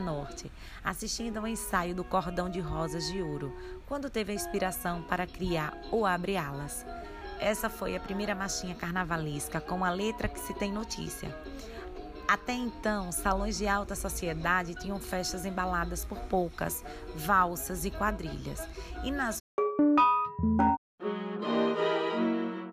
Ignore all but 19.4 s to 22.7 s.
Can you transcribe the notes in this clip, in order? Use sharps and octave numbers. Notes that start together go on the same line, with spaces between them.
G#4
D4
B5 D#6
E2 A3
C#4 A#5
F#3 G#3 G#4
E3 A#3 D4 G4 D#5 C6
E3 G4 G#4 A#4 D#5 B5
F#3 A#3 E4